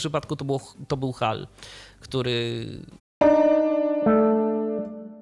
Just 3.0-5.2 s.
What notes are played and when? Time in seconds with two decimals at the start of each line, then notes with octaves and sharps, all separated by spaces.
3.21 D4 D#4
4.06 A3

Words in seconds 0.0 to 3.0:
przypadku to, było, to był HAL, który